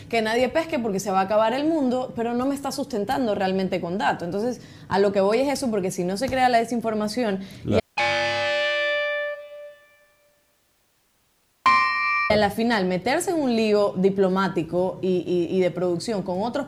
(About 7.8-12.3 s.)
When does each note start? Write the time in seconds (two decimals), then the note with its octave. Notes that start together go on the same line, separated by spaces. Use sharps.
7.98 D5 G#5
11.66 C6 D6 A#6 D7